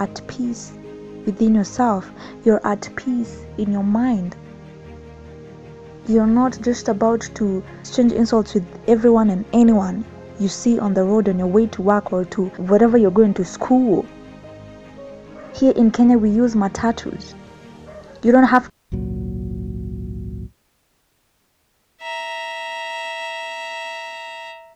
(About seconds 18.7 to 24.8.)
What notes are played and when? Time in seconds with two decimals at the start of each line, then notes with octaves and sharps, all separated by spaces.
18.92 G#1 C#2 A#2 F#3
22.02 E5 A#5